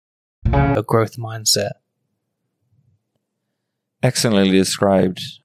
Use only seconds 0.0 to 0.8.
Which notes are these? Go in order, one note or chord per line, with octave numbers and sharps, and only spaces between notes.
A#2
C#3